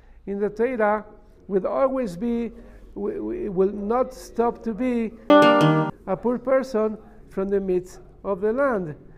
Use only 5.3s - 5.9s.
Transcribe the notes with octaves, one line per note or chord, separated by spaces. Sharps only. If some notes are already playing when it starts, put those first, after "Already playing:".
Already playing: G3 D4
A#3
D#3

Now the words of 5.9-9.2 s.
a poor person from the midst of the land.